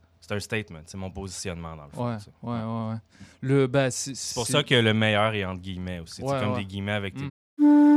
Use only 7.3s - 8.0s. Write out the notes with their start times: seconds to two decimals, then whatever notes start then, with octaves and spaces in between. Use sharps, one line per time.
7.59 D4